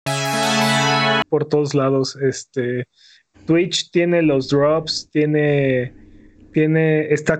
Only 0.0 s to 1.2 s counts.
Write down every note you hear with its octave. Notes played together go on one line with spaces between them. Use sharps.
C#3 E5 G#5
E5 G#5
A3
F#5 A5
C#3 G#5 B5
C#3